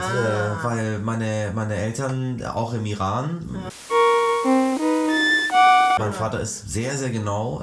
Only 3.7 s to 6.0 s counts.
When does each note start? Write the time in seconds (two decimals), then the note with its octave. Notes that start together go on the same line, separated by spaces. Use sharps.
3.91 A#4 C#6
4.45 C4
4.80 D#4 B4
5.11 A6
5.52 F#5 D6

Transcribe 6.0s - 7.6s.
mein Vater ist sehr, sehr genau.